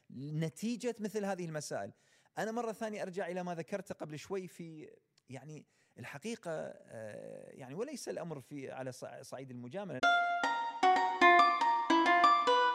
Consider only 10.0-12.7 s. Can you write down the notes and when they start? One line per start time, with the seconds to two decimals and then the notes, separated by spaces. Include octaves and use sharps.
10.03 F5
10.43 A#5
10.83 F#4
10.96 A#5
11.21 F4
11.39 D6
11.61 A#5
11.90 E4
12.06 F4
12.24 D6
12.47 B4